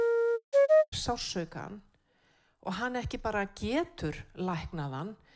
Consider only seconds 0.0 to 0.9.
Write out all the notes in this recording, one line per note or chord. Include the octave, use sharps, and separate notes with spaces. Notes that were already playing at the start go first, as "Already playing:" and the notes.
Already playing: A#4
C#5
D#5